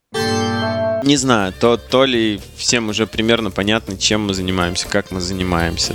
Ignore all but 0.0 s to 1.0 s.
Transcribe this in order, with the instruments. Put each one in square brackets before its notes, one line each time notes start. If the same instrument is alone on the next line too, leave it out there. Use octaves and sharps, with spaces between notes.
[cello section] G2 A#2 [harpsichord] G4 C6 [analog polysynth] A4 G6
[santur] A3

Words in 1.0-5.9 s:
не знаю, то, то ли всем уже примерно понятно, чем мы занимаемся, как мы занимаемся,